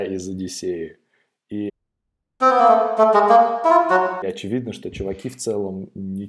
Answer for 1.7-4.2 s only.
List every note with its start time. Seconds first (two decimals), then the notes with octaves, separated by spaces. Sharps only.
2.41 C4
2.50 B3
2.59 A#3
2.68 A3
2.98 A3
3.14 G#3
3.29 A#3
3.65 E4
3.70 F4
3.90 F#3 F#4